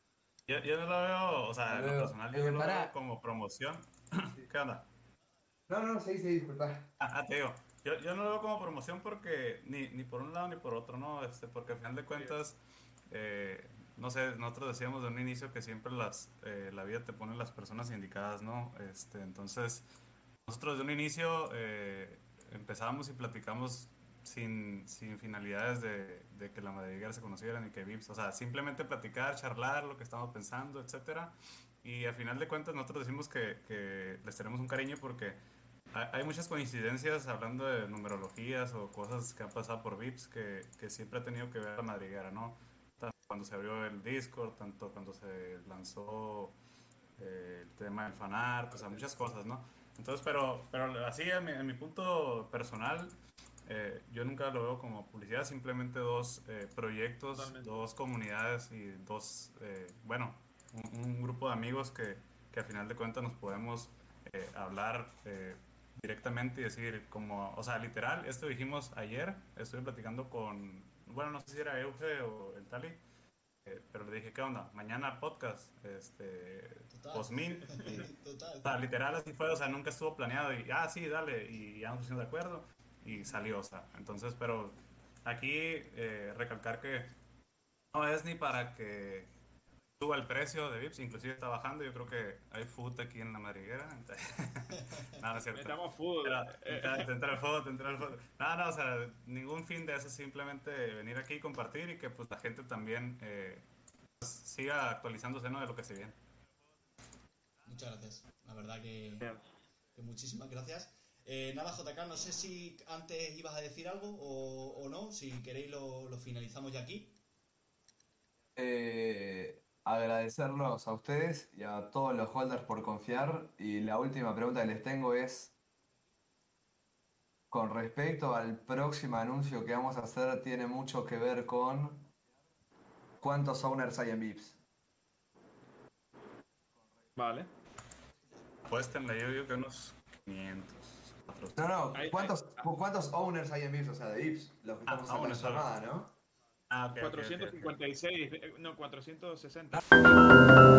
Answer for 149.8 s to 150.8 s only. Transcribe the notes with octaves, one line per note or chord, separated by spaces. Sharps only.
E2 G6
F6
E2
E6
C3 F6
C3 F6
E6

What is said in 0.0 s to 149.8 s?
Yo, yo no lo veo, o sea, en lo Veo. personal, Eh, yo no lo veo como promoción. ¿Qué onda? No, no, sí, sí, disculpa. Ah, ah, te digo, yo, yo no lo veo como promoción porque ni, ni por un lado ni por otro, ¿no? Este, porque al final de cuentas, eh, no sé, nosotros decíamos de un inicio que siempre las, eh, la vida te pone las personas indicadas, ¿no? Este, entonces, nosotros de un inicio eh, empezamos y platicamos sin, sin finalidades de, que la madriguera se conociera ni que Vips, o sea, simplemente platicar, charlar lo que estamos pensando, etcétera. Y al final de cuentas nosotros decimos que, que les tenemos un cariño porque hay muchas coincidencias hablando de numerologías o cosas que han pasado por VIPs que, que siempre ha tenido que ver la madriguera, ¿no? Tanto cuando se abrió el Discord, tanto cuando se lanzó eh, el tema del fanart, o sea, muchas cosas, ¿no? Entonces, pero, pero así en mi, en mi punto personal, eh, yo nunca lo veo como publicidad, simplemente dos eh, proyectos, Totalmente. dos comunidades y dos, eh, bueno, un, un grupo de amigos que, que al final de cuentas nos podemos eh, hablar directamente y decir como, o sea, literal, esto dijimos ayer, estuve platicando con, bueno, no sé si era Euge o el Tali, eh, pero le dije, ¿qué onda? Mañana podcast, este, y Total. o sea, literal así fue, o sea, nunca estuvo planeado y, ah, sí, dale, y ya nos pusimos de acuerdo y salió, o sea, entonces, pero aquí eh, recalcar que no es ni para que suba el precio de VIPs, inclusive está bajando. Yo creo que hay food aquí en la madriguera. entonces- no, no es cierto. Era- Eh, te- entra el fuego, te entra el fuego. No, no, o sea, ningún fin de eso, simplemente venir aquí y compartir y que pues la gente también eh, pues, siga actualizándose ¿no? de lo que se viene. Muchas gracias. La verdad que, que muchísimas gracias. Eh, nada, JK, no sé si antes ibas a decir algo o, o no. Si queréis lo, lo finalizamos ya aquí. Eh, agradecerlos a ustedes y a todos los holders por confiar. Y la última pregunta que les tengo es, con respecto al próximo anuncio que vamos a hacer, tiene mucho que ver con cuántos owners hay en VIPs. Vale. Puéstenle, yo digo que unos 500. 400. No, no, Hay- ¿cuántos, ¿cuántos owners hay en VIPs? O sea, de VIPs, los que Ah, estamos en la llamada, ¿no? Ah, ok, ok, ok, ok. 456, eh, no, 460.